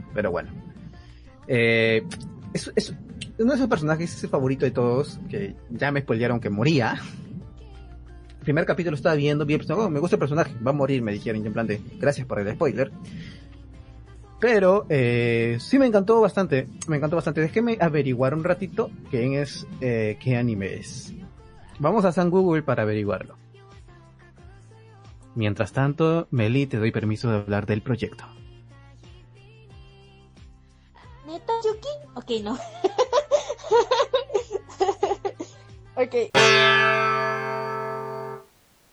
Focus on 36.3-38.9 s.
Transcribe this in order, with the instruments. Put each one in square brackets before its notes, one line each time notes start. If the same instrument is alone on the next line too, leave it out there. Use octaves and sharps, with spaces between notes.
[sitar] C3 A3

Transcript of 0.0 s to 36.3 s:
Pero bueno. Eh, es, es uno de esos personajes es el favorito de todos, que ya me spoilearon que moría. El primer capítulo estaba viendo, vi el personaje, oh, me gusta el personaje, va a morir, me dijeron, y en plan de, gracias por el spoiler. Pero, eh, sí me encantó bastante, me encantó bastante. Déjeme averiguar un ratito quién es, eh, qué anime es. Vamos a San Google para averiguarlo. Mientras tanto, Meli, te doy permiso de hablar del proyecto. ¿Neta, Yuki? Ok, no. ok.